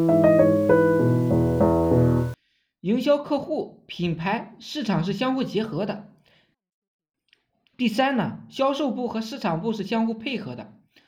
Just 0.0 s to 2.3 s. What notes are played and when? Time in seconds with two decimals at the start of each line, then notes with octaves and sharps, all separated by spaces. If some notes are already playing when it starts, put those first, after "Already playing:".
Already playing: E3
0.09 G#2 E5
0.24 D#5
0.39 G#2 C#5
0.69 E3 B4
0.99 B2
1.31 E2
1.61 E2
1.91 B2